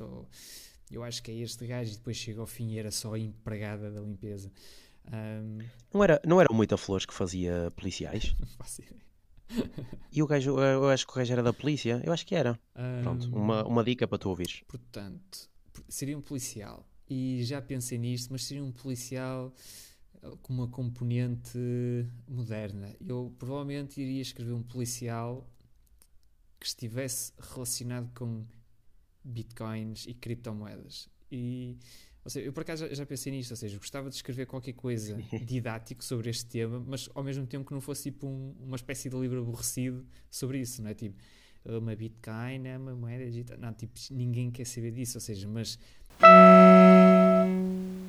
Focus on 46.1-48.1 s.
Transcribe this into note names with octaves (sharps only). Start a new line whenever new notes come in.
F#3 E5 E6